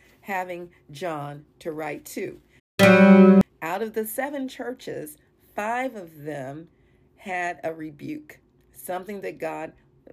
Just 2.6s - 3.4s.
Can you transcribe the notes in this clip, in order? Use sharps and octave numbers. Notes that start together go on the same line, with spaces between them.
F#3 G3